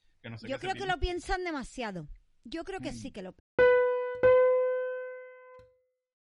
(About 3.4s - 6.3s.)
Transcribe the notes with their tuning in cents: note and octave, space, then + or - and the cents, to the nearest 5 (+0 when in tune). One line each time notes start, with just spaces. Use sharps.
B4 +5
B4 +45